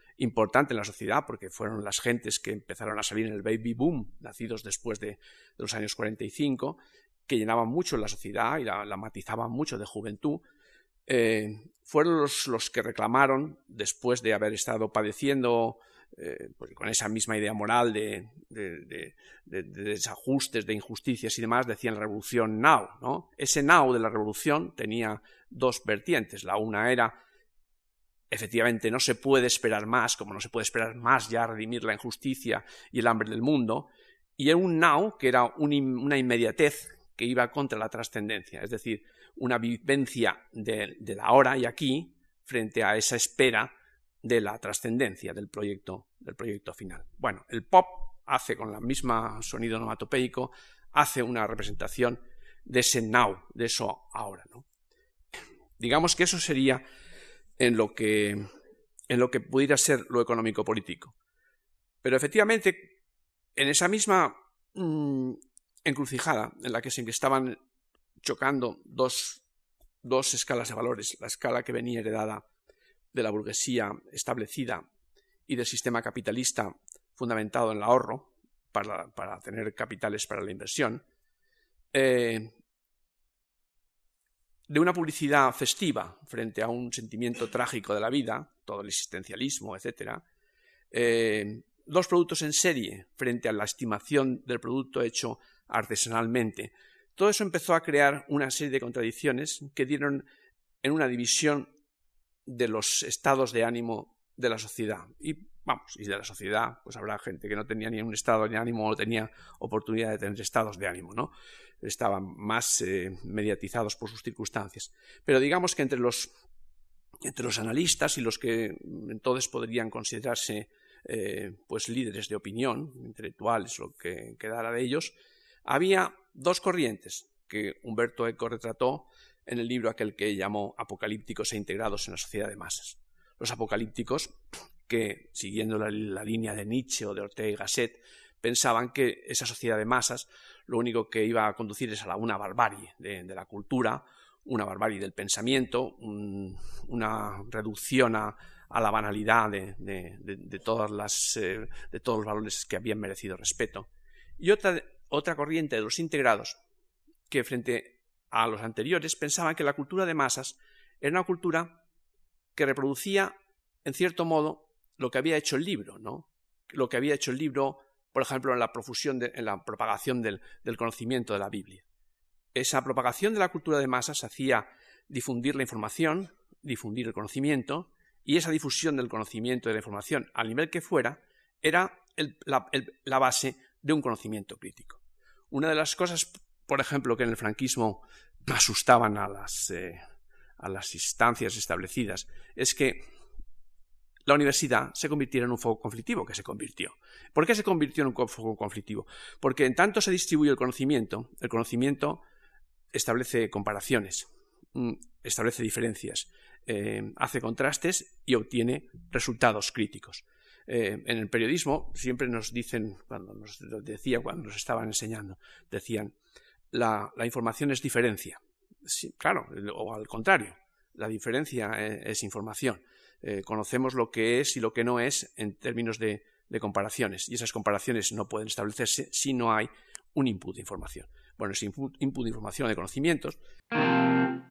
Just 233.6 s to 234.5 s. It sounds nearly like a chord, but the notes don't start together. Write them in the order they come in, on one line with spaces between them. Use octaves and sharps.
A#3 D#3 C3 C4 F3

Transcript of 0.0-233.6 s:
importante en la sociedad, porque fueron las gentes que empezaron a salir en el baby boom, nacidos después de, los años 45, que llenaban mucho la sociedad y la, matizaban mucho de juventud, eh, fueron los, los, que reclamaron, después de haber estado padeciendo eh, pues con esa misma idea moral de, desajustes, de injusticias y demás, decían la revolución now. ¿no? Ese now de la revolución tenía dos vertientes. La una era, efectivamente, no se puede esperar más, como no se puede esperar más ya redimir la injusticia y el hambre del mundo, y era un now que era una inmediatez que iba contra la trascendencia, es decir, una vivencia de, de la hora y aquí frente a esa espera de la trascendencia del proyecto, del proyecto final. Bueno, el pop hace con la misma sonido onomatopeico, hace una representación de ese now, de eso ahora, ¿no? Digamos que eso sería en lo que, en lo que pudiera ser lo económico político. Pero efectivamente, en esa misma mm, encrucijada en la que se estaban chocando dos, dos escalas de valores, la escala que venía heredada de la burguesía establecida y del sistema capitalista fundamentado en el ahorro para, tener capitales para la inversión, eh, de una publicidad festiva frente a un sentimiento trágico de la vida, todo el existencialismo, etc., eh, dos productos en serie frente a la estimación del producto hecho artesanalmente. Todo eso empezó a crear una serie de contradicciones que dieron en una división de los estados de ánimo de la sociedad. Y vamos, y de la sociedad, pues habrá gente que no tenía ni un estado de ánimo o tenía oportunidad de tener estados de ánimo, ¿no? Estaban más eh, mediatizados por sus circunstancias. Pero digamos que entre los, entre los analistas y los que entonces podrían considerarse eh, pues líderes de opinión, intelectuales, lo que quedara de ellos, había dos corrientes que Humberto Eco retrató en el libro aquel que llamó Apocalípticos e integrados en la sociedad de masas. Los apocalípticos, que siguiendo la, línea de Nietzsche o de Ortega y Gasset, pensaban que esa sociedad de masas lo único que iba a conducir es a una barbarie de, la cultura, una barbarie del pensamiento, una reducción a, la banalidad de, todas las, eh, de todos los valores que habían merecido respeto. Y otra, otra corriente de los integrados, que frente a los anteriores pensaban que la cultura de masas era una cultura que reproducía, en cierto modo, lo que había hecho el libro, ¿no? Lo que había hecho el libro, por ejemplo, en la profusión, en la propagación del, conocimiento de la Biblia. Esa propagación de la cultura de masas hacía difundir la información, difundir el conocimiento, y esa difusión del conocimiento y de la información, al nivel que fuera, era la, la, base de un conocimiento crítico. Una de las cosas por ejemplo, que en el franquismo asustaban a las, eh, a las instancias establecidas, es que la universidad se convirtiera en un foco conflictivo, que se convirtió. ¿Por qué se convirtió en un foco conflictivo? Porque en tanto se distribuye el conocimiento, el conocimiento establece comparaciones, mm, establece diferencias, eh, hace contrastes y obtiene resultados críticos. Eh, en el periodismo siempre nos dicen, cuando nos decía, cuando nos estaban enseñando, decían, la, información es diferencia. claro, o al contrario, la diferencia e, es, información. Eh, conocemos lo que es y lo que no es en términos de, comparaciones, y esas comparaciones no pueden establecerse si no hay un input de información. Bueno, ese input, de información, de conocimientos,